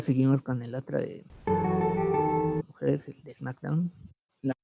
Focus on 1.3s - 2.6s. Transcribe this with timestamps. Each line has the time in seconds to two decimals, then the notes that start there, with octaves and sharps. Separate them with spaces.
1.47 F#2 E3 A4
1.64 F#4
1.81 A4
1.97 G4
2.13 E2 D#3 A4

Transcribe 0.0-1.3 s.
seguimos con el otro de